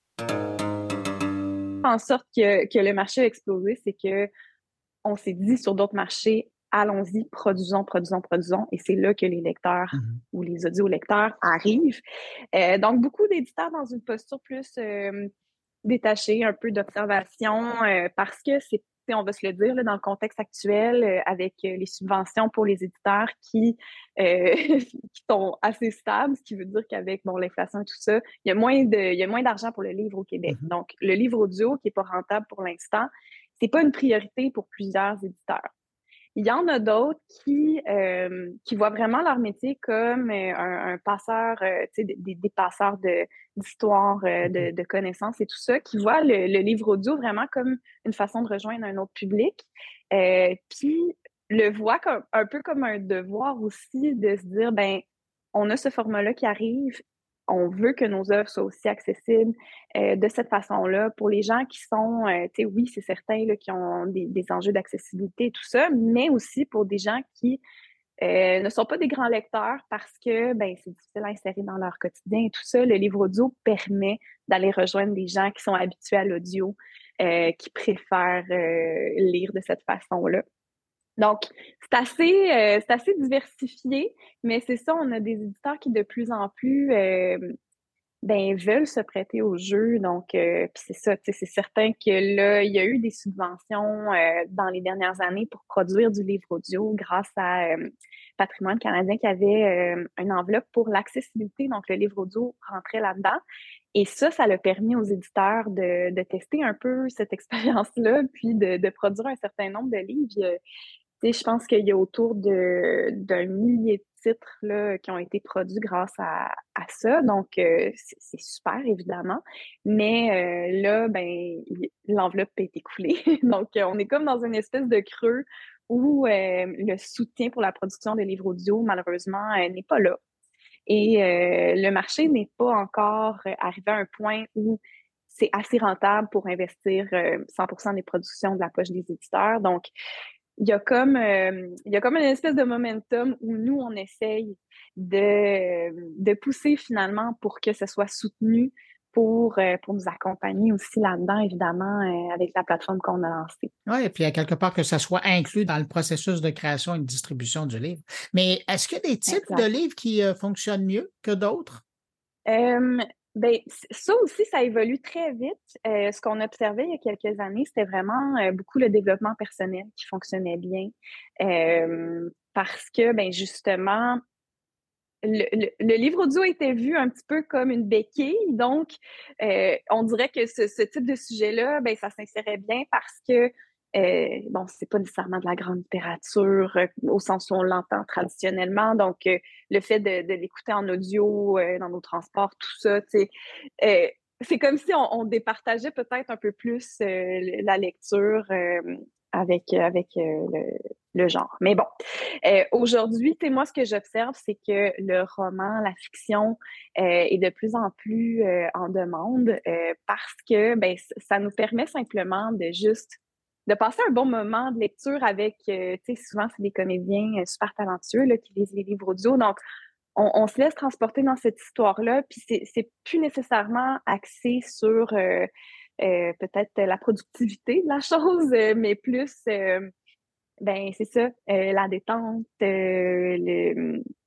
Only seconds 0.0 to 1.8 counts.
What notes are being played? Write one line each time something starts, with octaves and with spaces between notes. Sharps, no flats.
A#2
G#2
G#2
G2
G2
G2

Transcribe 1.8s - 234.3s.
en sorte que, que le marché a explosé, c'est que on s'est dit sur d'autres marchés, allons-y, produisons, produisons, produisons. Et c'est là que les lecteurs mm-hmm. ou les audio-lecteurs arrivent. Euh, donc, beaucoup d'éditeurs dans une posture plus euh, détachée, un peu d'observation, euh, parce que c'est on va se le dire, là, dans le contexte actuel, euh, avec les subventions pour les éditeurs qui, qui sont assez stables, ce qui veut dire qu'avec bon, l'inflation et tout ça, il y a moins de, il y a moins d'argent pour le livre au Québec. Mm-hmm. Donc, le livre audio, qui est pas rentable pour l'instant, c'est pas une priorité pour plusieurs éditeurs. Il y en a d'autres qui euh, qui voient vraiment leur métier comme euh, un, passeur, euh, tu sais, des, des, passeurs de d'histoire, de, de, connaissances et tout ça, qui voient le, le, livre audio vraiment comme une façon de rejoindre un autre public, puis le voient comme un peu comme un devoir aussi de se dire ben on a ce format-là qui arrive, on veut que nos œuvres soient aussi accessibles euh, de cette façon-là pour les gens qui sont, euh, tu sais, oui, c'est certain qui ont des, enjeux d'accessibilité et tout ça, mais aussi pour des gens qui euh, ne sont pas des grands lecteurs parce que ben c'est difficile à insérer dans leur quotidien et tout ça. Le livre audio permet d'aller rejoindre des gens qui sont habitués à l'audio, qui préfèrent lire de cette façon-là. Donc, c'est assez, euh, c'est assez diversifié, mais c'est ça, on a des éditeurs qui de plus en plus euh, ben, veulent se prêter au jeu. Donc, euh, c'est ça, c'est certain que là, il y a eu des subventions euh, dans les dernières années pour produire du livre audio grâce à Patrimoine canadien qui avait une enveloppe pour l'accessibilité. Donc, le livre audio rentrait là-dedans. Et ça, ça l'a permis aux éditeurs de, de tester un peu cette expérience-là, puis de, de, produire un certain nombre de livres je pense qu'il y a autour de d'un millier de titres là, qui ont été produits grâce à, à ça. Donc, euh, c'est super, évidemment. Mais euh, là, ben, l'enveloppe est écoulée. Donc, on est comme dans une espèce de creux où euh, le soutien pour la production de livres audio, malheureusement, n'est pas là. Et le marché n'est pas encore arrivé à un point où c'est assez rentable pour investir 100% des productions de la poche des éditeurs. Donc, il y a comme euh, il y a comme une espèce de momentum où nous on essaye de de pousser finalement pour que ce soit soutenu pour euh, pour nous accompagner aussi là-dedans évidemment euh, avec la plateforme qu'on a lancée. Oui, et puis à quelque part que ça soit inclus dans le processus de création et de distribution du livre. Mais est-ce qu'il y a des types de livres qui fonctionnent mieux que d'autres? Ben, ça aussi, ça évolue très vite. Euh, ce qu'on observait il y a quelques années, c'était vraiment euh, beaucoup le développement personnel qui fonctionnait bien. Euh, parce que, ben, justement, le, le, livre audio était vu un petit peu comme une béquille. Donc, on dirait que ce, ce type de sujet-là, ben, ça s'insérait bien parce que euh, bon, c'est pas nécessairement de la grande littérature euh, au sens où on l'entend traditionnellement. Donc, euh, le fait de, de l'écouter en audio euh, dans nos transports, tout ça, sais, c'est comme si on, on départageait peut-être un peu plus la lecture avec avec le, le, genre. Mais bon, aujourd'hui, moi, ce que j'observe, c'est que le roman, la fiction est de plus en plus en demande parce que ben ça nous permet simplement de juste de passer un bon moment de lecture avec, euh, tu sais, souvent c'est des comédiens euh, super talentueux là, qui lisent les livres audio. Donc, on, se laisse transporter dans cette histoire-là, puis c'est plus nécessairement axé sur euh, peut-être la productivité de la chose, mais plus, ben c'est ça, la détente, le,